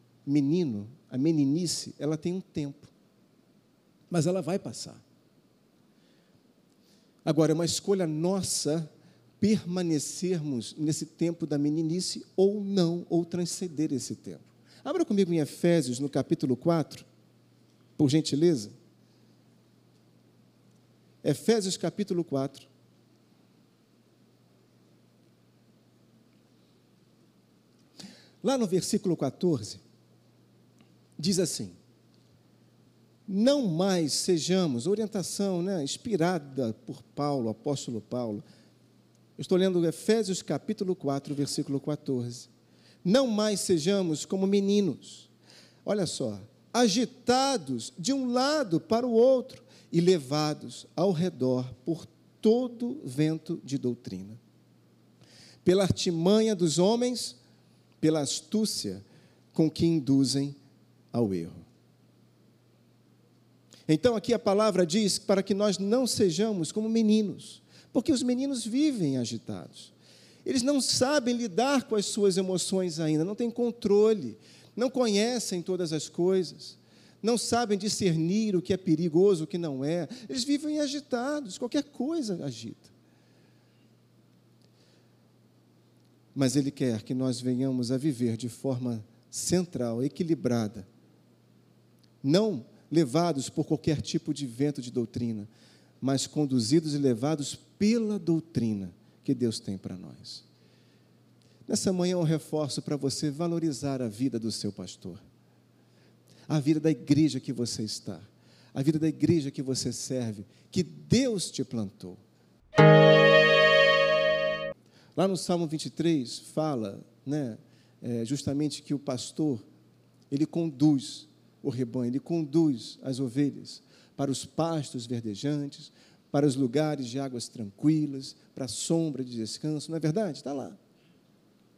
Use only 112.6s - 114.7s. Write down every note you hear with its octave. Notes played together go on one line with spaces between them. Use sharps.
D#3 G#3 C#5 D#5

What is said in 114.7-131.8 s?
Lá no Salmo 23 fala, né, é, justamente que o pastor ele conduz o rebanho, ele conduz as ovelhas para os pastos verdejantes, para os lugares de águas tranquilas, para a sombra de descanso, não é verdade? Está lá.